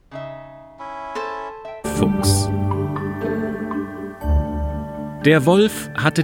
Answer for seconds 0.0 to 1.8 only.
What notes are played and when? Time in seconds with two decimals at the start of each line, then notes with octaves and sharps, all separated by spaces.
0.11 C#3 D#4 E5
0.79 C#4 E4
1.15 A4 C5 A5
1.65 E5 G5